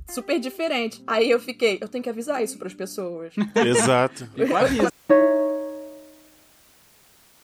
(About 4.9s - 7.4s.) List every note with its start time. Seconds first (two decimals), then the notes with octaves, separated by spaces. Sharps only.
5.09 D#4 C#5 E5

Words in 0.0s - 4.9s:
super diferente. Aí eu fiquei, eu tenho que avisar isso pras pessoas. Exato. Aviso.